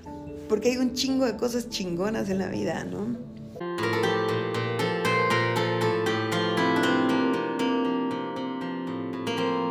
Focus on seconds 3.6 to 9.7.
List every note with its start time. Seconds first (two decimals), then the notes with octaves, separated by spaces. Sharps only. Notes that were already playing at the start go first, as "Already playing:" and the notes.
Already playing: F3 F4 G4
3.78 A2 A#4
3.93 A4
4.03 F3 G4
4.28 A#2
4.54 A#2
4.79 F3 A4
5.05 A#2 C5
5.30 A#2 A#4
5.56 F3 A4
5.81 A2 A4
6.06 A2 G4
6.32 F3 F4
6.57 C3 E4
6.76 D4
6.83 C3 C4
7.09 F3 A#3
7.33 C3
7.59 C3 A#3
7.85 F3
8.11 C3
8.36 C3
8.61 F3
8.87 A2
9.13 A2
9.27 A#3
9.37 F3 C4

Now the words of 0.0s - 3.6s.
porque hay un chingo de cosas chingonas en la vida, ¿no?